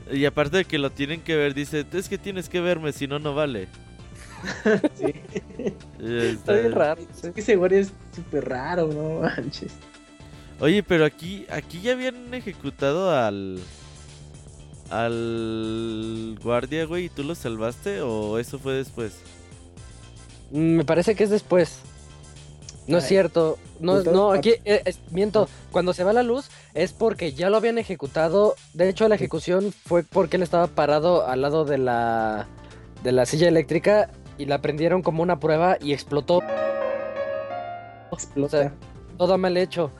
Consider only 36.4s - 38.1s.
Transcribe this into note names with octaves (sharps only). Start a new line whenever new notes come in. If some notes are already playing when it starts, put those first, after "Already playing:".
Already playing: A2 D#5
C#5
D#5
C#5
C5
C#5
D#5
C#5
D#5
F5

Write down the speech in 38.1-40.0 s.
Explota todo mal hecho.